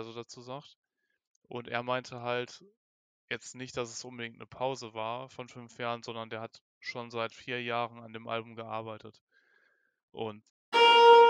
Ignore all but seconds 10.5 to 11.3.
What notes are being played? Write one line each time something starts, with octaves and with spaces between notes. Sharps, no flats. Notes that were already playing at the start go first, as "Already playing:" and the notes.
A#4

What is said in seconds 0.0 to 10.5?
so dazu sagt. Und er meinte halt jetzt nicht, dass es unbedingt 'ne Pause war von 5 Jahren, sondern der hat schon seit 4 Jahren an dem Album gearbeitet und